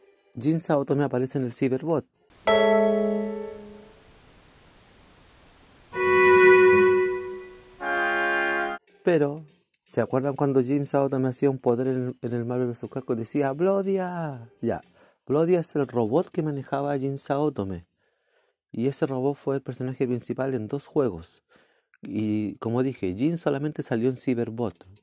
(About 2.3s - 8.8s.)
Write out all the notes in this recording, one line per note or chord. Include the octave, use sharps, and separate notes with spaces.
G#3 A4 C#5 E5 A5
F#4 B4
G#3 C#4 F4 G5